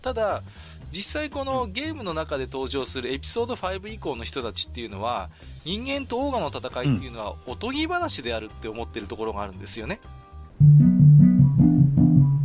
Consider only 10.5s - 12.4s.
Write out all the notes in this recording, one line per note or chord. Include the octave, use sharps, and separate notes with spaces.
D3
F#3 B3
D3
F#3 B3
C#3
E3 B3 D4
C#3
E3 B3 D4
C#3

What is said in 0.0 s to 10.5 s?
ただ、実際このゲームの中で登場するエピソード5以降の人たちっていうのは、人間とオーガの戦いっていうのは、おとぎ話であるって思ってるところがあるんですよね。